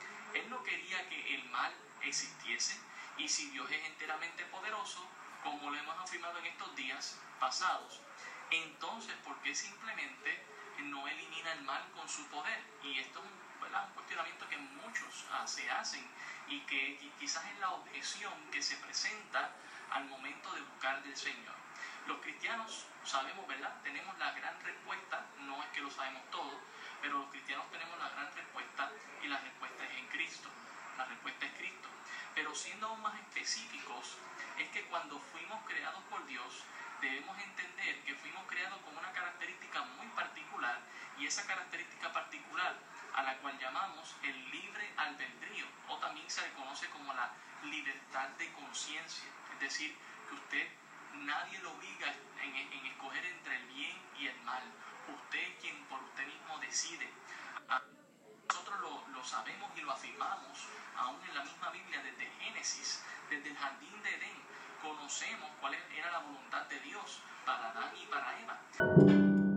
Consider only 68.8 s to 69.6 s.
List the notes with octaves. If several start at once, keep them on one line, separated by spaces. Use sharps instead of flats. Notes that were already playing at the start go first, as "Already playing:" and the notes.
Already playing: F#6
E3 G3 D4